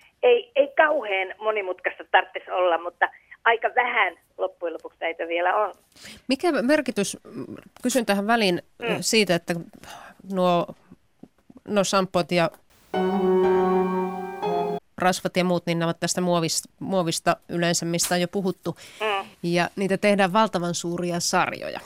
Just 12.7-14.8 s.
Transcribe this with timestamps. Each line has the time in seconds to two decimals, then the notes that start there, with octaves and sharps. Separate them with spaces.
12.94 F#3 F#4 F#5
13.10 G3
13.19 F#3
13.43 G4 G5
14.42 F3 G#4 G#5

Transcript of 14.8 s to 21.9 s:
rasvat ja muut, niin ne ovat tästä muovista, muovista yleensä, mistä on jo puhuttu. Mm. Ja niitä tehdään valtavan suuria sarjoja.